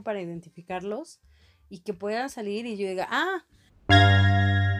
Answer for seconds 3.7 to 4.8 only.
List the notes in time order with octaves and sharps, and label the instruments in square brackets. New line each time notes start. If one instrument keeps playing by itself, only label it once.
[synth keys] G2 F5 G#6 A#6